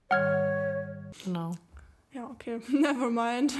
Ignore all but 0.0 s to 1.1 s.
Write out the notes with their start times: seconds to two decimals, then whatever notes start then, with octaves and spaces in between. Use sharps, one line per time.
0.11 G#2 D#3 G3 C#5 F#5 F6 G#6